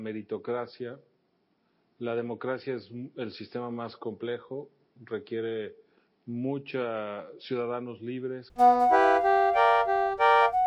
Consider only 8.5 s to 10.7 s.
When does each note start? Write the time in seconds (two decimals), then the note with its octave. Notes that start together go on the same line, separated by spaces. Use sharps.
8.58 B3 F#5
8.79 F#5
8.91 E4 G4 B4
9.01 F5
9.23 G4
9.55 A#4 D5 G5
9.87 G4
10.19 A#4 D5 G5
10.40 F5
10.52 F#5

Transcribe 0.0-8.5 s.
meritocracia. La democracia es el sistema más complejo, requiere muchos ciudadanos libres